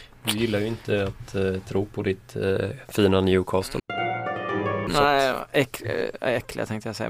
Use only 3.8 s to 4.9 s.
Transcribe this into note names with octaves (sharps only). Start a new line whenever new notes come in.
F5
A#2 F3 F#5
D5
D#5
G#2 E3 G3 D5
C#5